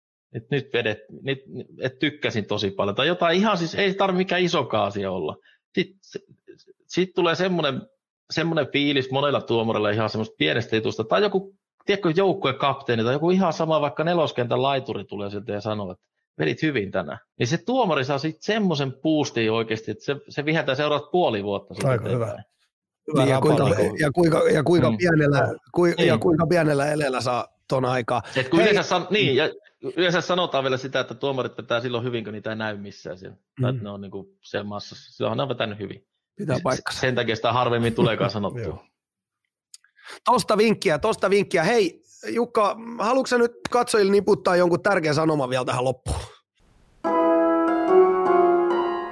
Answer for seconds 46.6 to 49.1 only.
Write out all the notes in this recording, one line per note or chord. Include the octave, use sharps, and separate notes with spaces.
E4 G#4 B4
F5
F#3 F#4
F4 G#4 F5
A#5 B5